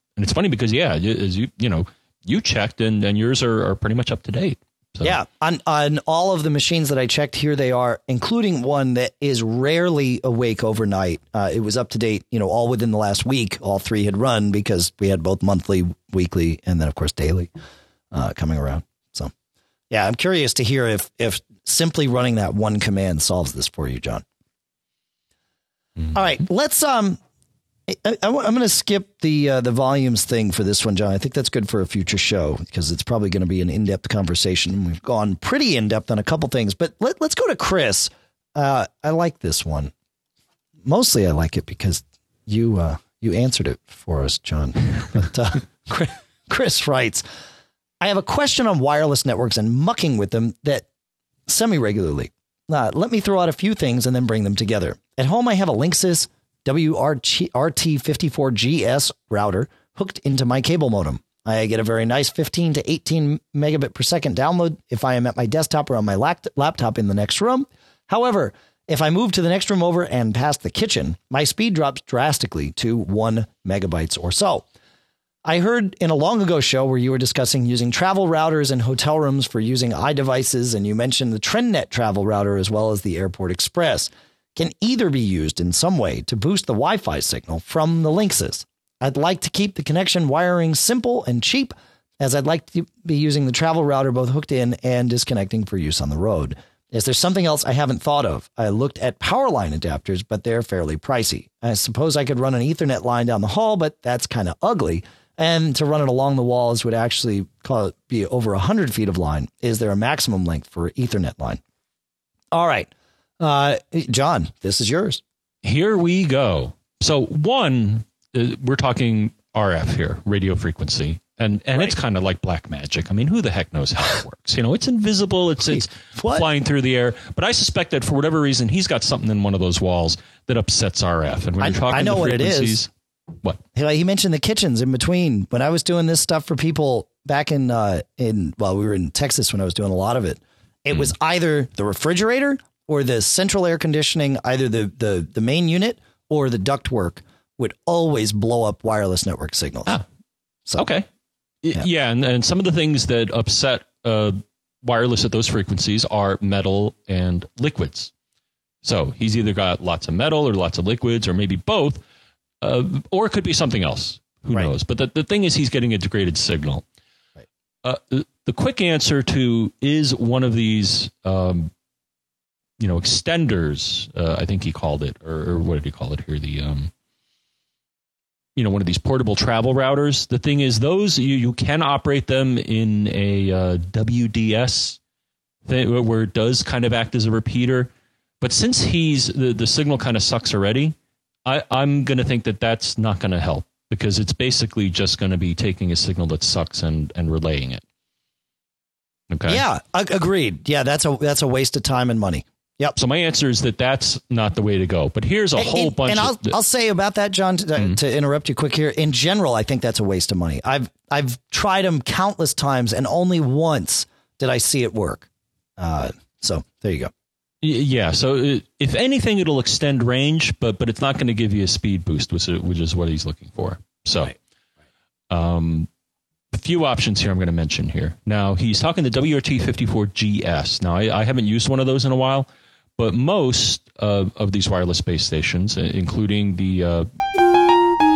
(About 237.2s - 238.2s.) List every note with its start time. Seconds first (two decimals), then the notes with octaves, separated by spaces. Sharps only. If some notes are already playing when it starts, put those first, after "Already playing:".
Already playing: G5
237.34 G4
237.38 F4 G5
237.54 G#5
237.69 A#5
238.00 D#4 G#5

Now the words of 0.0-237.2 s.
And it's funny because yeah, as you you know you checked and and yours are, are pretty much up to date. So. Yeah, on on all of the machines that I checked, here they are, including one that is rarely awake overnight. Uh, it was up to date, you know, all within the last week. All three had run because we had both monthly, weekly, and then of course daily uh, coming around. So, yeah, I'm curious to hear if if simply running that one command solves this for you, John. Mm-hmm. All right, let's um I, am going to skip the uh, the volumes thing for this one, John. I think that's good for a future show because it's probably going to be an in depth conversation. We've gone pretty in depth on a couple things, but let, us go to Chris. Uh, I like this one. Mostly, I like it because you uh, you answered it for us, John. but uh, Chris writes, "I have a question on wireless networks and mucking with them that semi regularly. Uh, let me throw out a few things and then bring them together. At home, I have a Linksys WRT54GS router hooked into my cable modem. I get a very nice 15 to 18 megabit per second download if I am at my desktop or on my laptop in the next room. However, if I move to the next room over and past the kitchen, my speed drops drastically to one megabytes or so. I heard in a long ago show where you were discussing using travel routers in hotel rooms for using iDevices, and you mentioned the TrendNet travel router as well as the Airport Express. can either be used in some way to boost the Wi Fi signal from the Linksys. I'd like to keep the connection wiring simple and cheap, as I'd like to be using the travel router both hooked in and disconnecting for use on the road. Is there something else I haven't thought of? I looked at power line adapters, but they're fairly pricey. I suppose I could run an Ethernet line down the hall, but that's kind of ugly. And to run it along the walls would actually call it be over 100 feet of line. Is there a maximum length for Ethernet line? All right. Uh, John, this is yours. Here we go. So, one, uh, we're talking RF here, radio frequency. And and right. it's kind of like black magic. I mean, who the heck knows how it works? You know, it's invisible. It's it's what? flying through the air. But I suspect that for whatever reason, he's got something in one of those walls that upsets RF. And when I, you're talking, I know what it is. What he he mentioned the kitchens in between. When I was doing this stuff for people back in uh, in well, we were in Texas when I was doing a lot of it. It mm. was either the refrigerator or the central air conditioning, either the the the main unit or the ductwork would always blow up wireless network signals. Ah, so, okay. Yeah, yeah and, and some of the things that upset uh, wireless at those frequencies are metal and liquids. So he's either got lots of metal or lots of liquids or maybe both, uh, or it could be something else. Who right. knows? But the, the thing is, he's getting a degraded signal. Right. Uh, the quick answer to is one of these um, you know extenders uh, i think he called it or, or, what did he call it here the um, you know one of these portable travel routers the thing is those you, you can operate them in a uh, wds thing where it does kind of act as a repeater but since he's the, the signal kind of sucks already I, i'm going to think that that's not going to help because it's basically just going to be taking a signal that sucks and, and relaying it okay yeah agreed yeah that's a that's a waste of time and money Yep. So my answer is that that's not the way to go. But here's a and, whole bunch. And I'll, I'll say about that, John, to, mm-hmm. to, interrupt you quick here. In general, I think that's a waste of money. I've I've tried them countless times, and only once did I see it work. Uh, so there you go. Yeah. So uh, if anything, it'll extend range, but but it's not going to give you a speed boost, which is, which is what he's looking for. So, right. um, a few options here I'm going to mention here. Now he's talking the WRT54GS. Now I, I haven't used one of those in a while. But most uh, of these wireless base stations, including the uh,